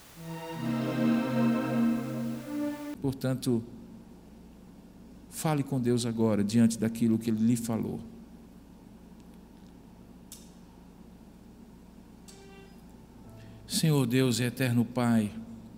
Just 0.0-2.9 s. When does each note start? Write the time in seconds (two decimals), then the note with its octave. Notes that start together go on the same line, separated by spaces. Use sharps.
0.14 E3 A#5
0.52 C3 A#3 D#4 C5 E6
2.31 D4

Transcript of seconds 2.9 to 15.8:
Portanto, fale com Deus agora diante daquilo que Ele lhe falou. Senhor Deus e eterno Pai,